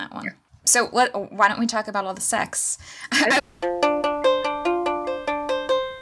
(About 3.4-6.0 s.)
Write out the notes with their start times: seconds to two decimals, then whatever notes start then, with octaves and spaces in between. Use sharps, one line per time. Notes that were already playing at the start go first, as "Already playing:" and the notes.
3.62 F3
3.83 D4
4.04 D4
4.24 C5
4.44 D4
4.65 F4
4.86 D4
5.07 C5
5.27 D4
5.49 C5
5.69 C5